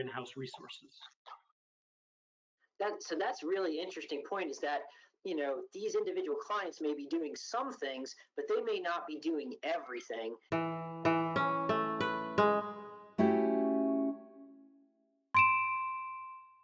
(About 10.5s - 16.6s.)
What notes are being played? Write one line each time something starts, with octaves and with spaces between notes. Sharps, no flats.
E3
E3
C#4
A3
B4
G#3
A3 C#4 E4 F#4 G4
C6 D7 E7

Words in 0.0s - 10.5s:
in-house resources. That, so that's really interesting point is that you know these individual clients may be doing some things but they may not be doing everything